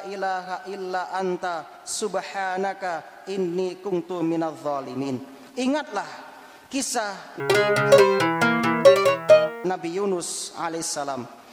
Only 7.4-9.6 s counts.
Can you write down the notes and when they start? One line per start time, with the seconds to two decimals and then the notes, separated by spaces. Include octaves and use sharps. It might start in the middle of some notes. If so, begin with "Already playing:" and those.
Already playing: C#3
7.50 G4
7.55 G#3 G#4
7.76 C#3
7.92 C#5
7.98 G3 C5
8.20 E3
8.42 A#3
8.64 E3
8.85 G3 C#5
8.96 D5
9.06 E3 C#5
9.29 A#3 D#5